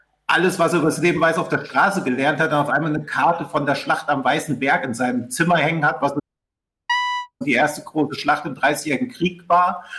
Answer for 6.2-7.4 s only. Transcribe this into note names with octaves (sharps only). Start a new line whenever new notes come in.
B5